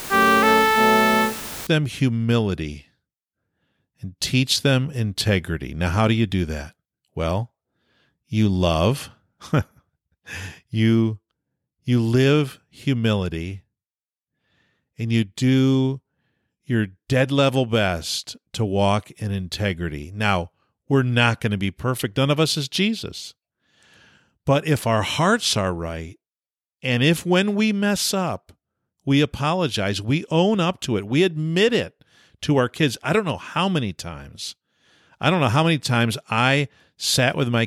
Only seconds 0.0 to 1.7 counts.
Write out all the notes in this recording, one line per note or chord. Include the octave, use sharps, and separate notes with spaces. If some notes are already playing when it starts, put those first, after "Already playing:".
F#2 F#3 A3 G4
A4
B2 F#3 A3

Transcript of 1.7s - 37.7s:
them humility, and teach them integrity. Now, how do you do that? Well, you love. you you live humility and you do your dead level best to walk in integrity. Now, we're not going to be perfect. None of us is Jesus. But if our hearts are right And if when we mess up, we apologize, we own up to it, we admit it to our kids. I don't know how many times. I don't know how many times I sat with my